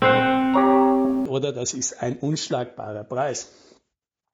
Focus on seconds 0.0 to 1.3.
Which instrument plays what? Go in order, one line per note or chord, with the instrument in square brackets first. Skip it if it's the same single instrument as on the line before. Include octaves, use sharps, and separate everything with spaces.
[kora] C4 C5 F#5
[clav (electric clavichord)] G4 C#5 A#5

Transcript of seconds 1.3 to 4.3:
oder das ist ein unschlagbarer Preis.